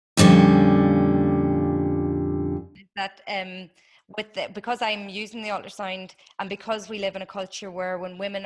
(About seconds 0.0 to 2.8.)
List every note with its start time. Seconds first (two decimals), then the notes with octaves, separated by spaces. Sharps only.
0.17 F2 A#2 D3 G3 C#4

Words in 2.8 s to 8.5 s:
is that um, with the, because I'm using the ultrasound and because we live in a culture where when women